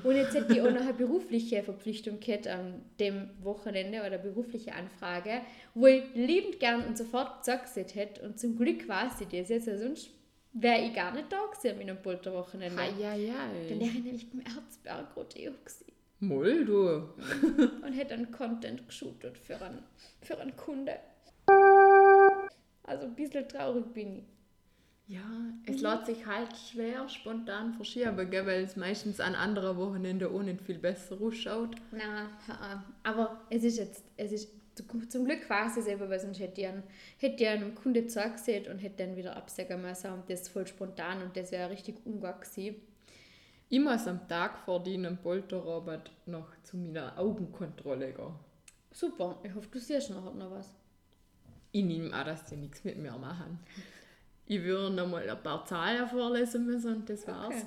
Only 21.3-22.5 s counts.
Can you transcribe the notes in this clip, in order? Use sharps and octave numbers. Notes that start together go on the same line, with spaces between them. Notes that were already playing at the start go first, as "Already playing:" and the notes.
G4